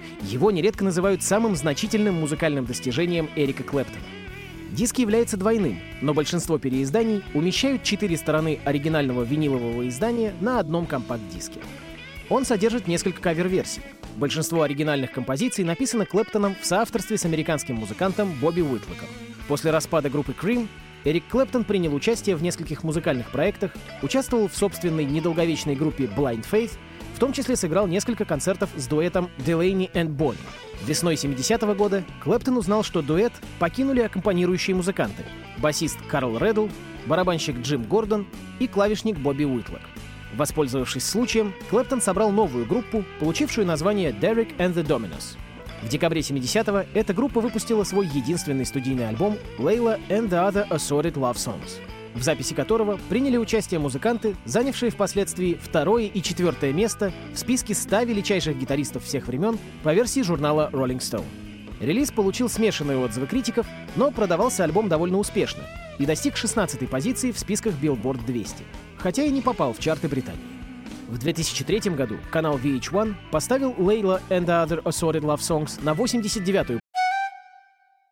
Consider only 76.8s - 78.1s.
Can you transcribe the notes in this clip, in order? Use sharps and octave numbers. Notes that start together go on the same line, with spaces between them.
F#5
G5